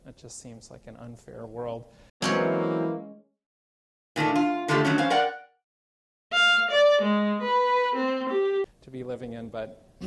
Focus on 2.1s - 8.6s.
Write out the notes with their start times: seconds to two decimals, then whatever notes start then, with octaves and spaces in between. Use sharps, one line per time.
2.22 E3 F#3 G#3 A#3 C4 C#4 C#5
4.16 A#2 D#3 A3 D4
4.35 F4
4.68 D3 D#3 A3 F4 G4 A4
4.85 D#3 F#3 A3 C#4
4.98 F2 C#4 C5 F5
5.10 A#4 D5 F#5 G5
6.32 F5
6.70 D5
7.01 G#3
7.42 B4
7.95 C4
8.29 G4